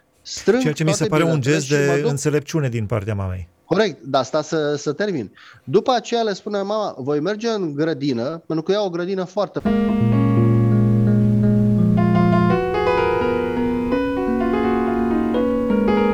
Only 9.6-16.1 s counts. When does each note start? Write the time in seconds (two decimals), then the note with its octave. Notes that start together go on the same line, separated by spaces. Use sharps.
9.65 G#3 A#3
9.89 A#3
10.01 A#2
10.12 C#4
10.37 A#2
10.72 G#3
11.07 G#3
11.43 G#3
11.78 F3
11.97 F4
12.15 F3 F4
12.32 F4
12.50 F#4 B4
12.74 G#4
12.86 F4 B4
12.98 A#4
13.21 B3 A#4
13.57 B3 A#4
13.92 C#4 B4
14.16 F#4
14.28 A#3
14.40 F4
14.53 G#4
14.63 A#3 F#4
14.87 F4
14.99 A#3
15.11 D#4
15.34 C#4 B4
15.70 G#3 A#4
15.88 G#4
15.97 A#4